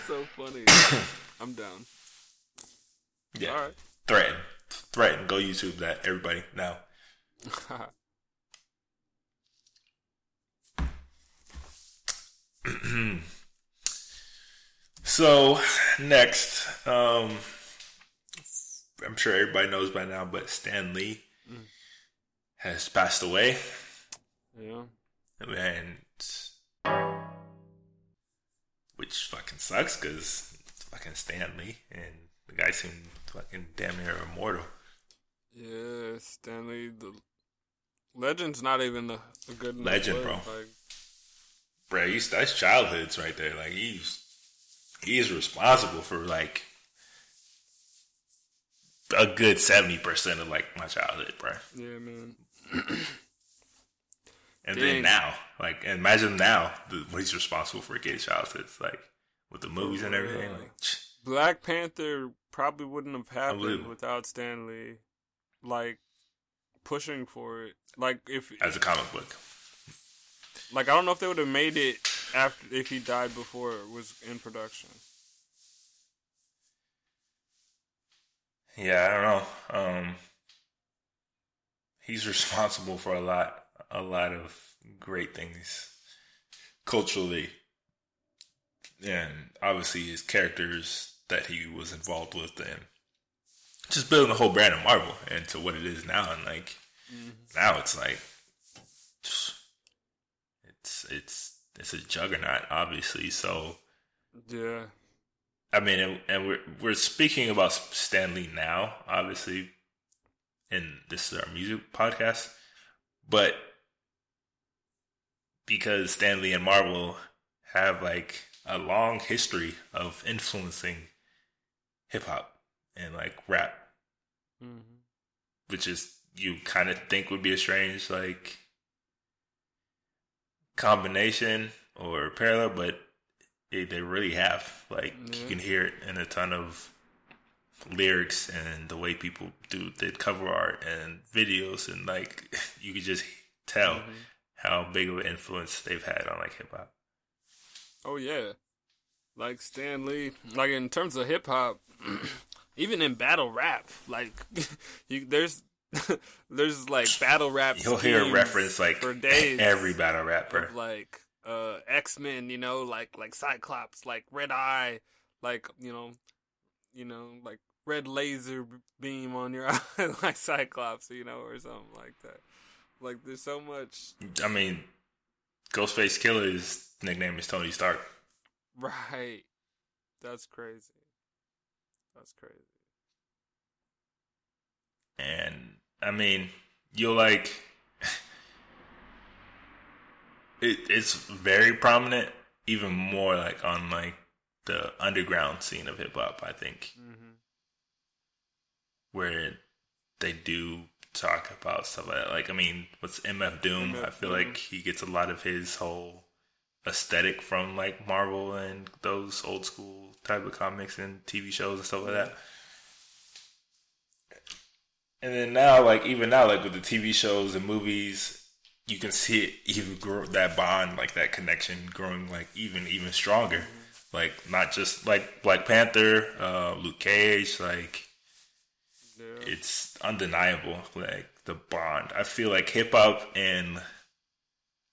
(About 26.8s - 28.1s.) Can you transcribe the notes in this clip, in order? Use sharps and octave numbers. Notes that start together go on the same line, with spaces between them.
G2 E3 G3 C#5 D#5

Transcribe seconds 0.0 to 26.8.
so funny. I'm down. Yeah, All right. Threatin, Threatin. Go YouTube that, everybody now. So next, um, I'm sure everybody knows by now, but Stan Lee has passed away, yeah. and